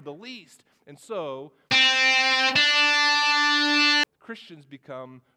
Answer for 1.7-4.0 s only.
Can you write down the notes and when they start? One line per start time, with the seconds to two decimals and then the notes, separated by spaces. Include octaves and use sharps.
1.72 C4
2.56 D4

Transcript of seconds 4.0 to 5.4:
Christians become